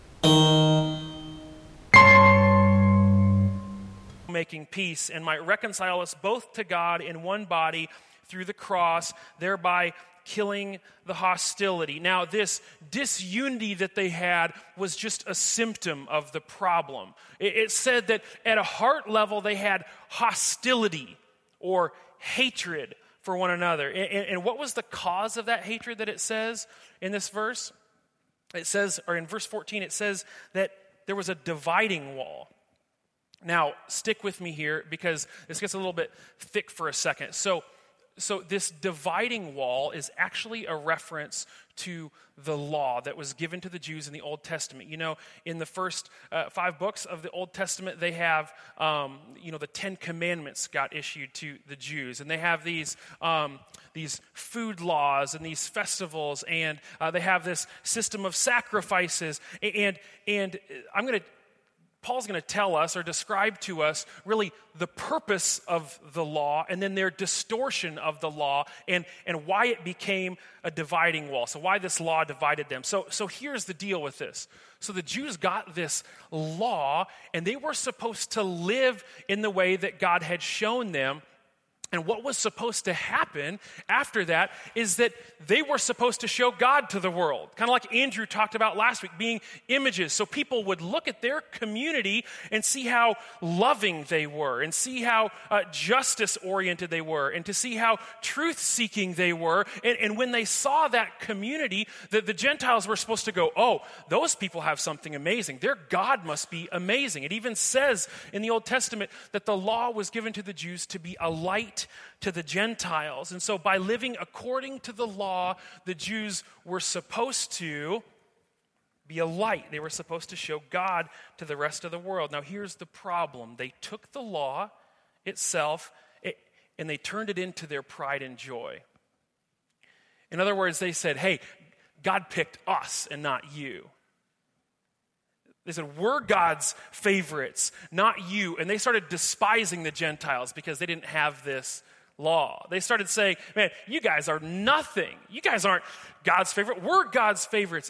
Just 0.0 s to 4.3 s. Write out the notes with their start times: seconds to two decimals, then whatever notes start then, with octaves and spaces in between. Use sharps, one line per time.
0.24 D#3
1.94 G2 C#5 A5 C6 C7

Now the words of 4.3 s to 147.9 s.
making peace, and might reconcile us both to God in one body through the cross, thereby killing the hostility. Now, this disunity that they had was just a symptom of the problem. It, said that at a heart level, they had hostility or hatred for one another. And, and, what was the cause of that hatred that it says in this verse? It says, or in verse 14, it says that there was a dividing wall. Now, stick with me here because this gets a little bit thick for a second. So, so this dividing wall is actually a reference to the law that was given to the Jews in the Old Testament. You know, in the first uh, five books of the Old Testament, they have, um, you know, the Ten Commandments got issued to the Jews, and they have these um, these food laws and these festivals, and uh, they have this system of sacrifices. And and I'm going to Paul's going to tell us or describe to us really the purpose of the law and then their distortion of the law and, and why it became a dividing wall. So, why this law divided them. So, so, here's the deal with this. So, the Jews got this law and they were supposed to live in the way that God had shown them and what was supposed to happen after that is that they were supposed to show God to the world. Kind of like Andrew talked about last week, being images. So people would look at their community and see how loving they were, and see how uh, justice oriented they were, and to see how truth seeking they were. And, and, when they saw that community, the, the Gentiles were supposed to go, oh, those people have something amazing. Their God must be amazing. It even says in the Old Testament that the law was given to the Jews to be a light to the Gentiles. And so, by living according to the law, the Jews were supposed to be a light. They were supposed to show God to the rest of the world. Now, here's the problem they took the law itself and they turned it into their pride and joy. In other words, they said, hey, God picked us and not you. They said, We're God's favorites, not you. And they started despising the Gentiles because they didn't have this law. They started saying, Man, you guys are nothing. You guys aren't God's favorite. We're God's favorites.